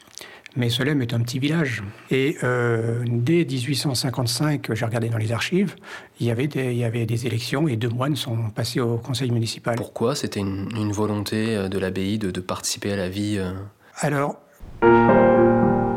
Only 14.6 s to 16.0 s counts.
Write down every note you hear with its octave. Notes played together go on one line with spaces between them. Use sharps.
A#2 A#4
G3 C5
A#2
G3